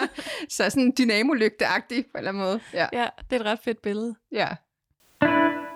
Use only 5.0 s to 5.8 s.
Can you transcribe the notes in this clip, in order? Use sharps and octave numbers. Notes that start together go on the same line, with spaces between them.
D4 E4 B4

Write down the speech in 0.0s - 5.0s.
så sådan dynamolygteagtig på en eller anden måde. Ja. ja, det er et ret fedt billede. ja.